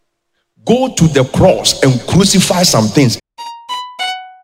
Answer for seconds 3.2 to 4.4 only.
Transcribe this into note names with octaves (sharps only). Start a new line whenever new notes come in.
A#5
B5
F#5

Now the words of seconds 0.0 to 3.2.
Go to the cross and crucify some things